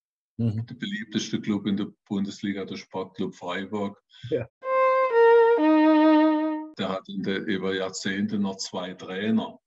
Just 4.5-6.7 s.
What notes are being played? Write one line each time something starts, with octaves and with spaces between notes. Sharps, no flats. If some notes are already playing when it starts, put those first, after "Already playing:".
C5
A#4
D#4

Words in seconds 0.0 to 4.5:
mhm. der beliebteste Club in der Bundesliga, der Sportclub Freiburg, ja.